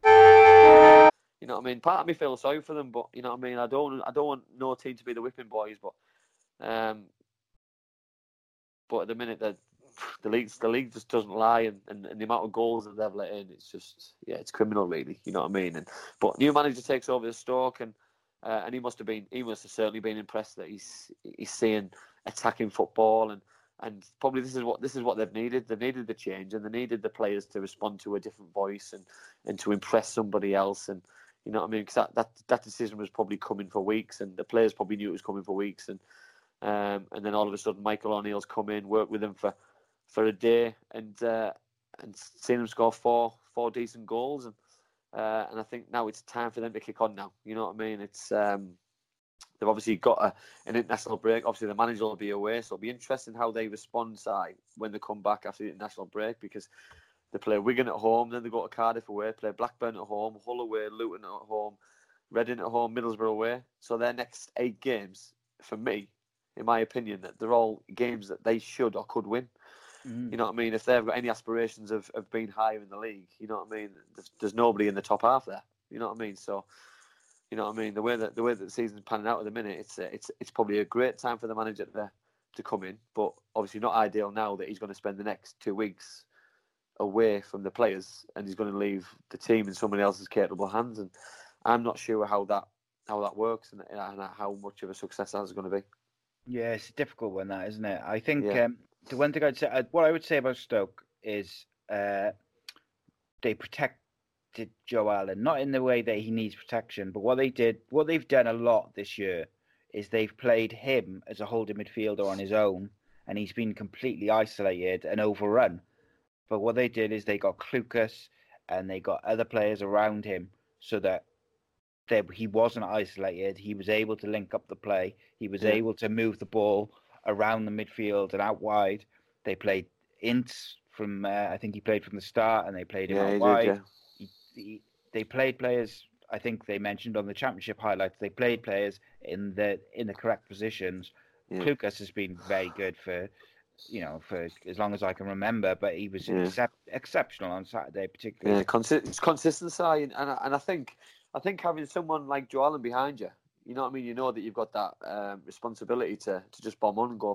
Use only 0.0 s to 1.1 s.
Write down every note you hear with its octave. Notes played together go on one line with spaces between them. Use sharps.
A4 G5
A4
A4
D#4
A4